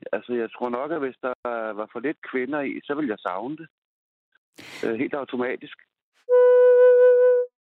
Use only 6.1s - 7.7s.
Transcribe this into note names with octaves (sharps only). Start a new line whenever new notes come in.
B4